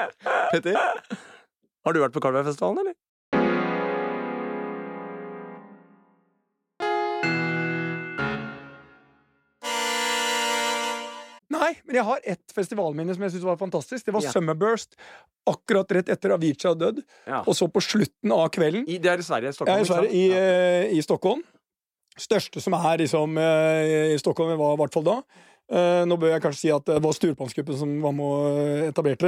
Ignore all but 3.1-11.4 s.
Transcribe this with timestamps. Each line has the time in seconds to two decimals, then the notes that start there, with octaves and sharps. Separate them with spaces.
3.33 F3 G3 G#3 B3 C#4
6.80 F4 G#4
7.23 B2 E3 F#6 C7 E7
8.18 D2 C#3 F6
9.65 A#3 D4 B4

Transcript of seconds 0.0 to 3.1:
Petter. Har du vært på Kalvøyfestivalen, eller?